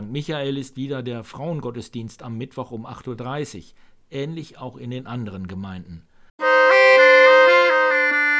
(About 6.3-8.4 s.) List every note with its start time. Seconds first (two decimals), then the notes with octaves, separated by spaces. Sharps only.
6.42 D#4 C5
6.71 G4
6.98 D4
7.27 D#4
7.47 F4
7.70 D#4
7.91 D4
8.12 D4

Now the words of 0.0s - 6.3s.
Michael ist wieder der Frauengottesdienst am Mittwoch um 8.30 Uhr ähnlich auch in den anderen Gemeinden.